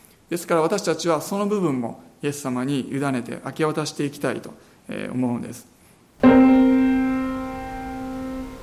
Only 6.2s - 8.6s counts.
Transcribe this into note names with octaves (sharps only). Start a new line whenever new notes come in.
C4 A#4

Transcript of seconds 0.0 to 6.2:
ですから私たちはその部分もイエス様に委ねて明け渡していきたいと思うんです。